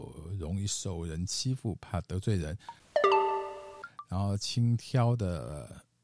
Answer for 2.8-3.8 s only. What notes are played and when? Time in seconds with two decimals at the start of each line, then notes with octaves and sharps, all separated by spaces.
2.96 D5
3.04 G4
3.12 A5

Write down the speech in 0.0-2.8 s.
容易受人欺负，怕得罪人，